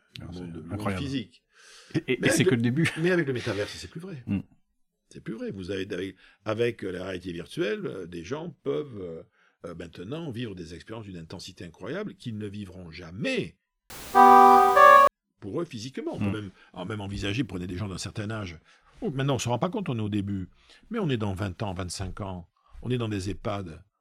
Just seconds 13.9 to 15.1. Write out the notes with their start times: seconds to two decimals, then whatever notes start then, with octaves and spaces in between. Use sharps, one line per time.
14.15 B3 G4
14.76 C#5 D5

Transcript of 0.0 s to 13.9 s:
du monde, monde incroyable. physique. Et, et- Mais et c'est que le début. Mais avec le métaverse, c'est plus vrai. Mm. C'est plus vrai. Vous avez avec, avec la réalité virtuelle, euh, des gens peuvent euh, euh, maintenant vivre des expériences d'une intensité incroyable qu'ils ne vivront jamais